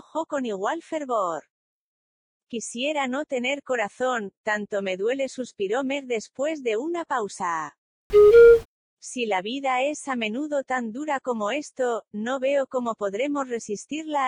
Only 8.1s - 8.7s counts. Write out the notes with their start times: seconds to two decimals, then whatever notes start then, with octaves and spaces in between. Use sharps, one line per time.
8.13 G#4
8.32 A#4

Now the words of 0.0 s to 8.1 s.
Jo con igual fervor. Quisiera no tener corazón, tanto me duele, suspiró Meg después de una pausa.